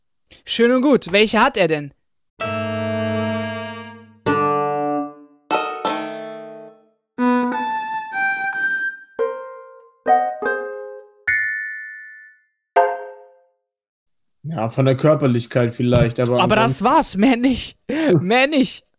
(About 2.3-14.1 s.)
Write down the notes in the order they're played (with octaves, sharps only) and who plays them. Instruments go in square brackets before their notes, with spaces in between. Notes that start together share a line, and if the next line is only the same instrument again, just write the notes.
[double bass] G#2 A3 [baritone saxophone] A#3 [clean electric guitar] E5
[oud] D3 D4
[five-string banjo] F#4 A4 A#4 D#5
D#3 F3 A3
[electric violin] B3
A5
G5
G6
[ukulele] A#4 C5
C5 D#5 F#5
G#4 C5
[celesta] F#6 A6 A#6 C7 C#7
[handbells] G#4 C5 F5 A5 A#5 G6